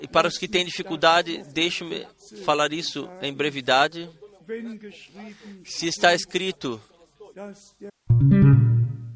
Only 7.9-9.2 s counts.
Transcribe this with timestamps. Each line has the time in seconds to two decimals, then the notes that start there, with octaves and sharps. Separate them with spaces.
8.10 A#2
8.20 C#3
8.31 G3
8.42 C#3
8.53 A#2